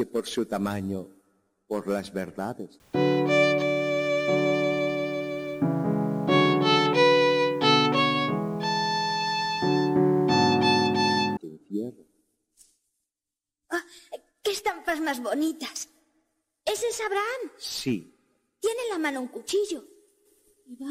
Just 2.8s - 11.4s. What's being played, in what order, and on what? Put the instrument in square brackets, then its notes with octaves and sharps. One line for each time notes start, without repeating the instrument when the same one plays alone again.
[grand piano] D3 F#3 [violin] B4
[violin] D5
D5
[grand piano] D3 F#3
C#3 E3
E3 G#3
[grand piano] D3 F#3 [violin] C#5
[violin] A4
B4
[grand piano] B2 D3 [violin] A4
[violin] C#5
[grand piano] E3 G#3
[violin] A5
[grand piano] D3 F#3
D3 F#3
[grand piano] G#2 B2 [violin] A5
[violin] A5
A5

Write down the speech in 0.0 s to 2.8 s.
por su tamaño, por las verdades